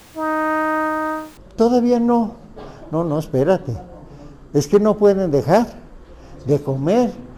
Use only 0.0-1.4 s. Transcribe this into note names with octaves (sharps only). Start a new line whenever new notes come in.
D#4